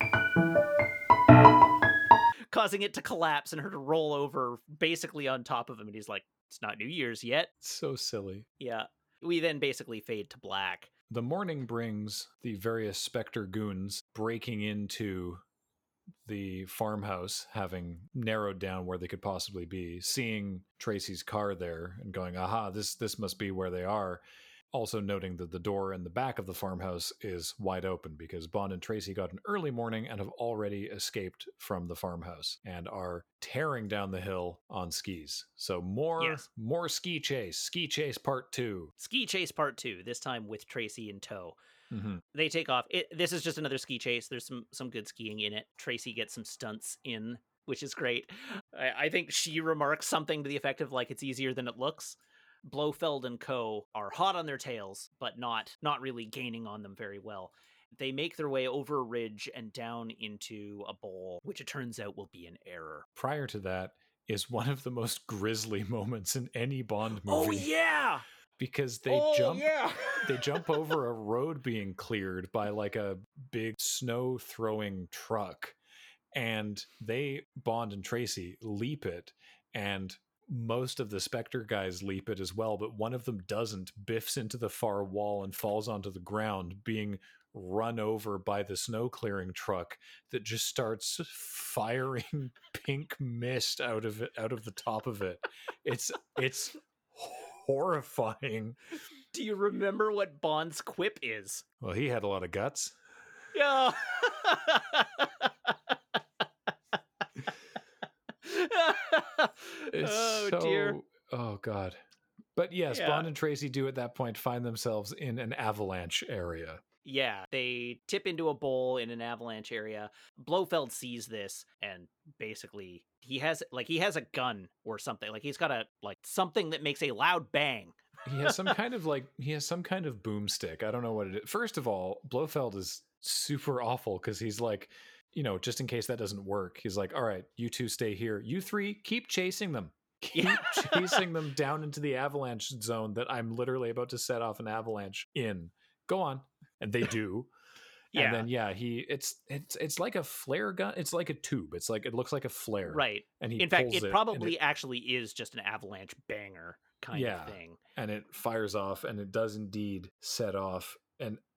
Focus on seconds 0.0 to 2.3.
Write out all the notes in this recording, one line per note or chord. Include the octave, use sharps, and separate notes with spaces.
D7
F#6
E3
D5
C7
B5
B1
B5
B5
G#6
A#5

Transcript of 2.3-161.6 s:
causing it to collapse and her to roll over basically on top of him. And he's like, It's not New Year's yet. So silly. Yeah. We then basically fade to black. The morning brings the various Spectre goons breaking into the farmhouse, having narrowed down where they could possibly be, seeing Tracy's car there and going, aha, this this must be where they are. Also noting that the door in the back of the farmhouse is wide open because Bond and Tracy got an early morning and have already escaped from the farmhouse and are tearing down the hill on skis. So more Yes. more ski chase, ski chase part 2. Ski chase part two, this time with Tracy in tow. Mhm. they take off. It, this is just another ski chase. There's some some good skiing in it. Tracy gets some stunts in, which is great. I, I think she remarks something to the effect of like it's easier than it looks. Blofeld and Co are hot on their tails, but not not really gaining on them very well. They make their way over a ridge and down into a bowl, which it turns out will be an error. prior to that is one of the most grisly moments in any Bond oh, movie Oh yeah, because they oh, jump Yeah, they jump over a road being cleared by like a big snow throwing truck and they Bond and Tracy leap it and most of the Spectre guys leap it as well, but one of them doesn't, biffs into the far wall and falls onto the ground, being run over by the snow clearing truck that just starts firing pink mist out of it out of the top of it. It's it's horrifying. Do you remember what Bond's quip is? Well, he had a lot of guts. Yeah. It's oh so, dear. Oh god. But yes, Yeah. Bond and Tracy do at that point find themselves in an avalanche area. Yeah, they tip into a bowl in an avalanche area. Blofeld sees this and basically he has like he has a gun or something. Like he's got a like something that makes a loud bang. He has some kind of like he has some kind of boomstick. I don't know what it is. First of all, Blofeld is super awful because he's like, you know, just in case that doesn't work, he's like, all right, you two stay here. You three keep chasing them. Keep Yeah. chasing them down into the avalanche zone that I'm literally about to set off an avalanche in. Go on. And they do. Yeah. And then yeah, he it's it's it's like a flare gun. It's like a tube. It's like it looks like a flare. Right. And he In fact, it and probably actually is just an avalanche banger kind Yeah. of thing. and it fires off and it does indeed set off an